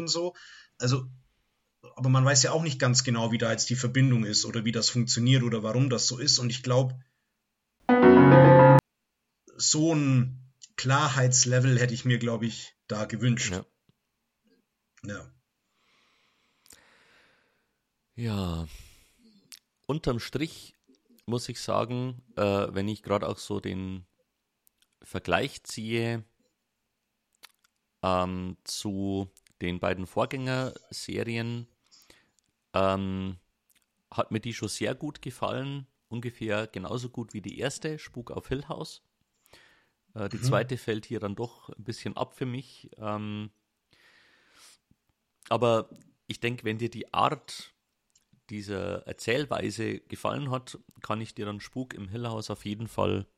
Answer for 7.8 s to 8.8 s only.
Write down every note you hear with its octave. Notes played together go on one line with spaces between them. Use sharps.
B3
F#2
C#3
F3
F3
C#3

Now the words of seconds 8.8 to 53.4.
so ein Klarheitslevel hätte ich mir, glaube ich, da gewünscht. Ja. Ja. Ja. Unterm Strich muss ich sagen, äh, wenn ich gerade auch so den Vergleich ziehe ähm, zu den beiden Vorgängerserien, ähm, hat mir die schon sehr gut gefallen. Ungefähr genauso gut wie die erste, Spuk auf Hill House. Äh, die mhm. zweite fällt hier dann doch ein bisschen ab für mich. Ähm, aber ich denke, wenn dir die Art dieser Erzählweise gefallen hat, kann ich dir dann Spuk im Hill House auf jeden Fall